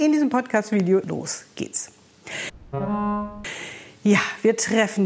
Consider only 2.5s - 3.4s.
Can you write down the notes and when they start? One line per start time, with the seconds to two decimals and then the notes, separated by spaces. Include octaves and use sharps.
2.73 C#3
2.80 G3
2.87 G#3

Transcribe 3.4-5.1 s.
Ja, wir treffen